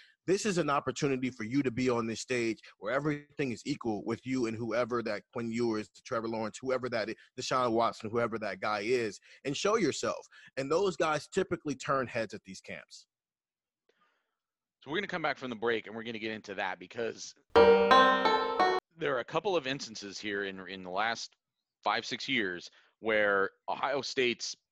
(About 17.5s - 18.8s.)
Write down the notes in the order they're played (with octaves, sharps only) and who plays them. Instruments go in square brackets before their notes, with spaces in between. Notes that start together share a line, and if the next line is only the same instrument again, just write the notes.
[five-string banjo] G3 [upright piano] A#4
[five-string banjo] C4
A4
F#4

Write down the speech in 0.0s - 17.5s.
this is an opportunity for you to be on this stage where everything is equal with you and whoever that Quinn Ewers, Trevor Lawrence, whoever that is, Deshaun Watson, whoever that guy is, and show yourself. And those guys typically turn heads at these camps. So we're going to come back from the break and we're going to get into that because